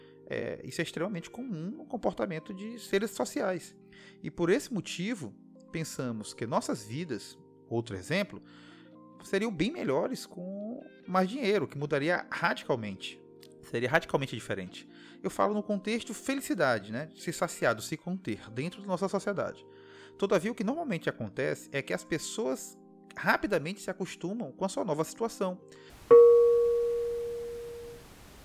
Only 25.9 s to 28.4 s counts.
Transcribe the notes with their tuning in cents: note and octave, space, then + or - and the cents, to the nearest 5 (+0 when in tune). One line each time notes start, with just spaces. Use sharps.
A#4 +20 C#6 +20